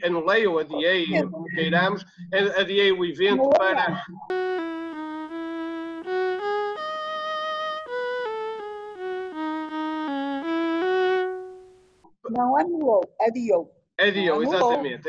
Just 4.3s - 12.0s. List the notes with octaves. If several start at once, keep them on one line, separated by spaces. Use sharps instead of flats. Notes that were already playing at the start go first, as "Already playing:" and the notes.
Already playing: F#4
E4
D#4
E4
F#4
G#4
D#5
B4
A4
G#4
F#4
D#4
D#4
C#4
E4
F#4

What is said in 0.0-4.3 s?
anulei ou adiei, como queiramos, adiei o evento para.